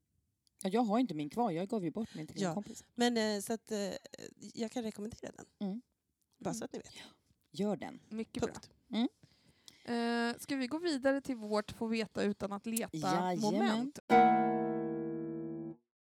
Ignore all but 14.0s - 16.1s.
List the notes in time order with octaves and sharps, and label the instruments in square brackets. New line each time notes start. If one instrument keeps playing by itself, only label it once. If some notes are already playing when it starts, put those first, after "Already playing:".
[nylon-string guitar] D#2 A3 E4 A#4 E5 F#5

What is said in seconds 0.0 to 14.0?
Ja, jag har inte min kvar, jag gav ju bort min till Ja. kompis. Men eh, så att eh, jag kan rekommendera den. Mm. Bara så att ni vet. Gör den. Mycket bra. Punkt. Eh, ska vi gå vidare till vårt få veta utan att leta Jajamän, moment?